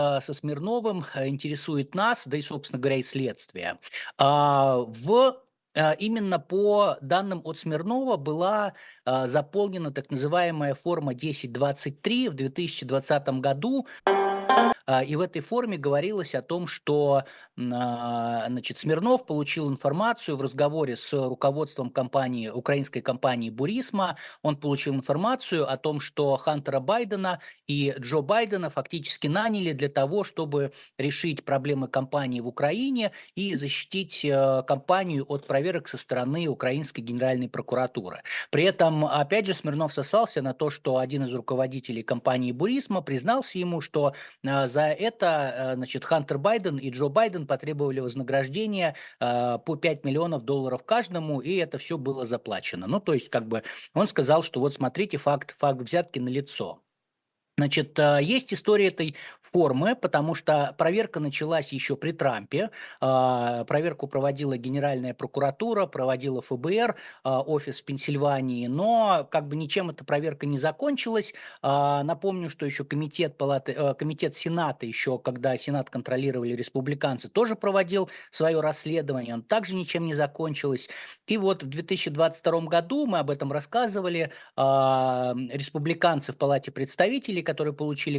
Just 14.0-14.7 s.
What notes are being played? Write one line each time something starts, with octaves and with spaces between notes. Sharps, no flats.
G3
C4
A#3